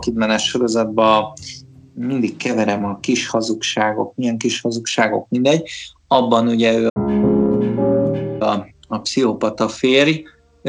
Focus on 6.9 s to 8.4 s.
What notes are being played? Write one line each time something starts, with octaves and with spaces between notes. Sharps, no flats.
C#2
C#3 F3 C4
A#2
G3 C#4 G4
D#3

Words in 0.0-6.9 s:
Kidman-es sorozatban mindig keverem a kis hazugságok, milyen kis hazugságok, mindegy. Abban ugye ő